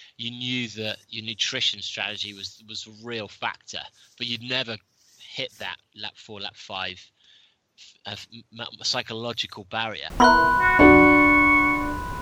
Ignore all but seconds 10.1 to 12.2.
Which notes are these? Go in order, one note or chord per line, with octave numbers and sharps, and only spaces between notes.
B3 E4 A#4 B5 C6 F#6
F#4
B1 F2 D4 F#4 C#6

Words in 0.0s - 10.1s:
You knew that your nutrition strategy was was a real factor, but you'd never hit that lap four, lap five psychological barrier.